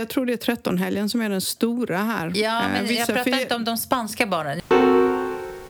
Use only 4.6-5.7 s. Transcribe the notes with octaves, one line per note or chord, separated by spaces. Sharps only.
C4 F#4 A4 A#4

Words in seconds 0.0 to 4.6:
Jag tror det är trettonhelgen som är den stora här. Ja, men eh, jag pratar inte om de spanska barnen.